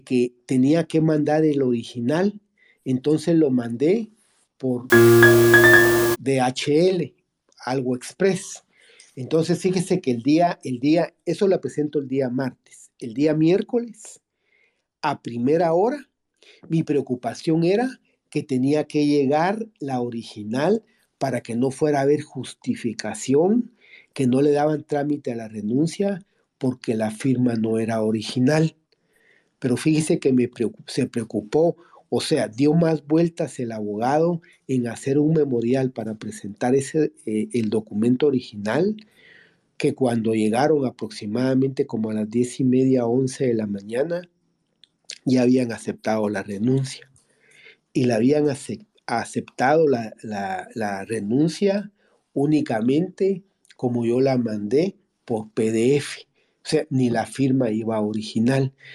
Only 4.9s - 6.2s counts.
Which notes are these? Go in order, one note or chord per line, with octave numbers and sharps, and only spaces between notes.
A#2 G#6
G#6
G#6
A6
G#6